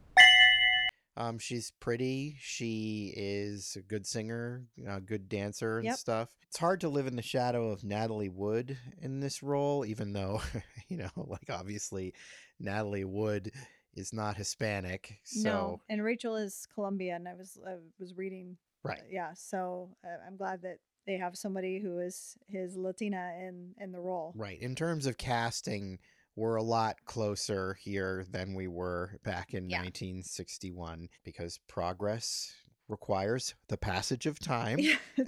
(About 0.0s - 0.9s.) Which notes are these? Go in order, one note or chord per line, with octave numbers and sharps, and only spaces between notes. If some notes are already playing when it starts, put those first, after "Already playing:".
F#5 A6 B6 C7 F#7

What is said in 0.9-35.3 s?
Um, she's pretty. She is a good singer, a good dancer, and Yep. stuff. It's hard to live in the shadow of Natalie Wood in this role, even though, you know, like obviously Natalie Wood is not Hispanic. So, no, and Rachel is Colombian. I was I was reading. right. Yeah. So uh, I'm glad that they have somebody who is his Latina in in the role. Right. In terms of casting, we're a lot closer here than we were back in Yeah. 1961 because progress requires the passage of time,